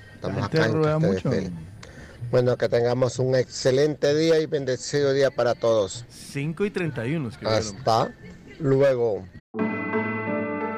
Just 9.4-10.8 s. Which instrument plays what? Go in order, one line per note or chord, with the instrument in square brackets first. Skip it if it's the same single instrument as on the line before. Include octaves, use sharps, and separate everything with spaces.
[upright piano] A2
[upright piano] G2 [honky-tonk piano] A3
[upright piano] A2 [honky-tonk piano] A3
[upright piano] G2 [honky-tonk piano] D4
[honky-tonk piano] A4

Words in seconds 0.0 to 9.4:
Estamos acá en mucho. Bueno, que tengamos un excelente día y bendecido día para todos. 5 y 31 escribieron. Hasta luego.